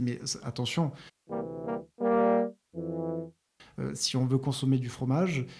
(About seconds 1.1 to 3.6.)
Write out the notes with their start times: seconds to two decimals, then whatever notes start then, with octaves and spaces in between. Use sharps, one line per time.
1.29 D2 C3 E3 G3 A#3
1.65 G3 A#3
2.01 G3 A#3
2.73 F2 E3